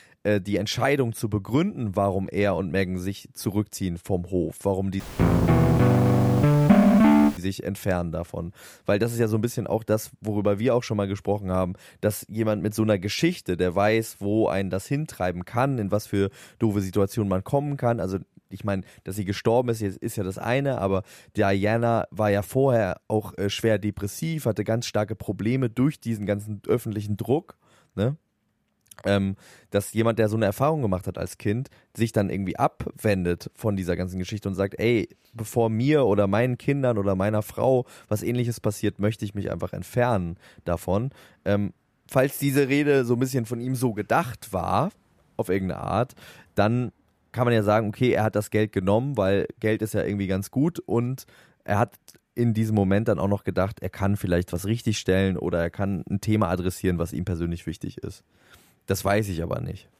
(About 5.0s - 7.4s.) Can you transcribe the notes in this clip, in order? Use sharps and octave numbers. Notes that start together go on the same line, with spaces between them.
A1 F2
D#2 B2 E3
G2 B2
D3
G3 G#3 A#3 B3
A3 D4